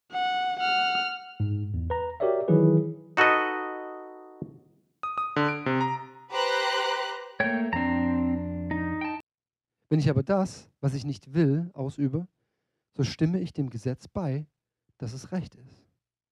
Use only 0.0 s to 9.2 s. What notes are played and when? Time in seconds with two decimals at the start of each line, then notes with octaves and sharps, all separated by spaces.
0.12 F#5
0.60 F#5 F6
1.40 G#2
1.74 E2
1.90 B4 A#5
2.20 F#4 G4 A#4 C#5 D5 E5
2.48 D#3 E3 F#3 E4 G#4 B4
3.17 D#4 F#4 A4 B4 D#5
5.03 D#6
5.18 D#6
5.36 D3
5.48 D7
5.66 C3
5.81 A#5
6.31 G4 B4 C5 A#5 F#6
7.40 A3 A#3 C#5 G5
7.73 F2 C4 D4 A#5
8.71 D#4
9.01 G5 A5